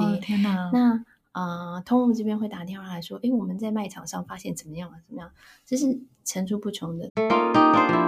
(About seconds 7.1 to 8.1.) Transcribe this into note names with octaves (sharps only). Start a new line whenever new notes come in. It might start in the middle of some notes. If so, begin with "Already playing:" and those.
A3
A#3 C#4 D#4 F4
D#4 G4
D4 F4 C5
F3 E4